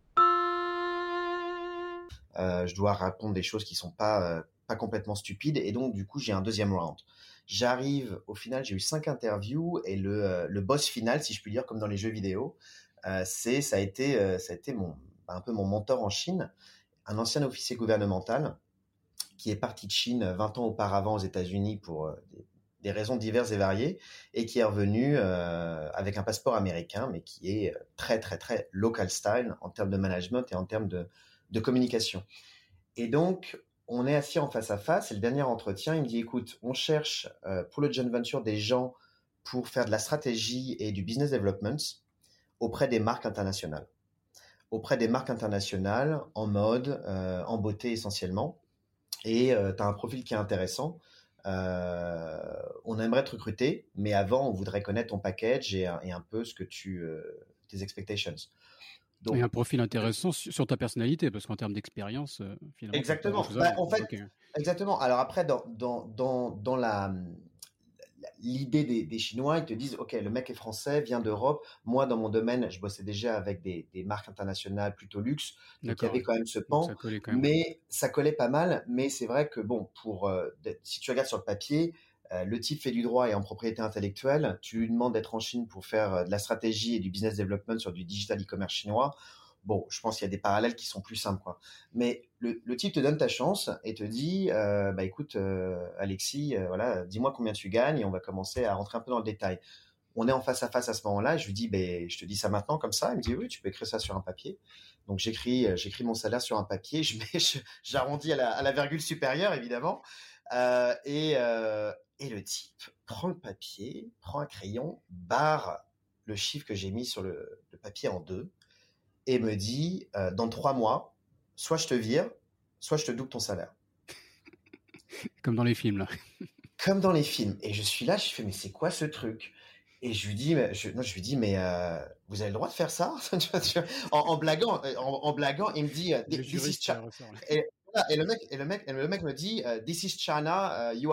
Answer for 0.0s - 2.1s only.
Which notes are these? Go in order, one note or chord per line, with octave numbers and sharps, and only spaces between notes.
F4 E6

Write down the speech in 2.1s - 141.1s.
Euh, je dois répondre des choses qui sont pas euh, pas complètement stupides et donc du coup j'ai un deuxième round. J'arrive au final, j'ai eu cinq interviews et le, euh, le boss final, si je puis dire, comme dans les jeux vidéo, euh, c'est ça a été ça a été mon un peu mon mentor en Chine, un ancien officier gouvernemental qui est parti de Chine 20 ans auparavant aux États-Unis pour des, des raisons diverses et variées, et qui est revenu euh, avec un passeport américain, mais qui est très très très local style en termes de management et en termes de, de communication. Et donc, on est assis en face à face, et le dernier entretien, il me dit, écoute, on cherche euh, pour le joint venture des gens pour faire de la stratégie et du business development auprès des marques internationales. Auprès des marques internationales, en mode, euh, en beauté essentiellement. Et euh, tu as un profil qui est intéressant. Euh, on aimerait te recruter, mais avant, on voudrait connaître ton package et, un peu ce que tu, tes expectations. Donc, et un profil intéressant sur ta personnalité, parce qu'en termes d'expérience, euh, finalement. Exactement. Bah, en fait, exactement. Alors après, dans dans dans dans la l'idée des, des, Chinois, ils te disent, ok, le mec est français, vient d'Europe. Moi, dans mon domaine, je bossais déjà avec des, des marques internationales plutôt luxe, donc il y avait quand même ce pan. mais ça collait pas mal. Mais c'est vrai que bon, pour euh, si tu regardes sur le papier, le type fait du droit et en propriété intellectuelle. Tu lui demandes d'être en Chine pour faire euh, de la stratégie et du business development sur du digital e-commerce chinois bon, je pense qu'il y a des parallèles qui sont plus simples, quoi. Mais le, le type te donne ta chance et te dit, euh, bah écoute, euh, Alexis, euh, voilà, dis-moi combien tu gagnes et on va commencer à rentrer un peu dans le détail. On est en face à face à ce moment-là. Je lui dis, ben, je te dis ça maintenant comme ça. Il me dit, oui, tu peux écrire ça sur un papier. Donc j'écris, euh, j'écris mon salaire sur un papier. Je mets, j'arrondis à la, à la virgule supérieure, évidemment. Euh, et, et le type prend le papier, prend un crayon, barre le chiffre que j'ai mis sur le, le papier en deux et me dit euh, dans trois mois, soit je te vire, soit je te double ton salaire. Comme dans les films là. Comme dans les films. Et je suis là, je fais mais c'est quoi ce truc? Et je lui dis, mais, je, non, je lui dis mais euh, vous avez le droit de faire ça? En, en, blaguant, euh, en, blaguant, il me dit this is. Et, le mec, et le mec, et le mec me dit this is China, you